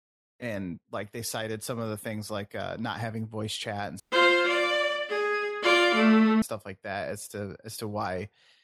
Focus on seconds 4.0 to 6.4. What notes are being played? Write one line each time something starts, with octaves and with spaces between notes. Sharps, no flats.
F4 C5
D5
G#4
F4 D5
A3